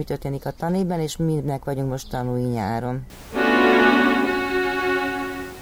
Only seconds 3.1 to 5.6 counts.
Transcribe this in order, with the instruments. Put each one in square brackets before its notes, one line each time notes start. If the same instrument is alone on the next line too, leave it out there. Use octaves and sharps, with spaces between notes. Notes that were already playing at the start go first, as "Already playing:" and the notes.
[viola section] A3 B3 C#4 D4 F4 F#4
C#4 F#4